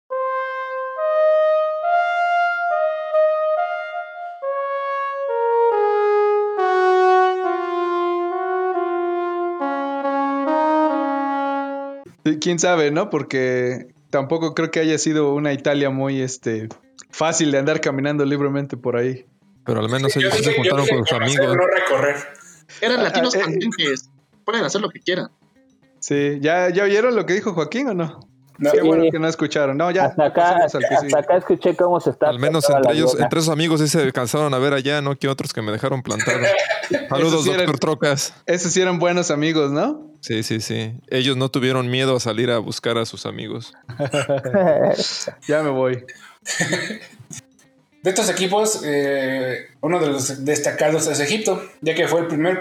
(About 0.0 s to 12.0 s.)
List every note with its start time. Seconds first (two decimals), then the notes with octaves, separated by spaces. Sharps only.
0.11 C5
0.98 D#5
1.84 F5
2.71 D#5
3.14 D#5
3.57 F5
4.43 C#5
5.29 A#4
5.72 G#4
6.58 F#4
7.45 F4
8.31 F#4
8.74 F4
9.60 C#4
10.03 C#4
10.46 D#4
10.89 C#4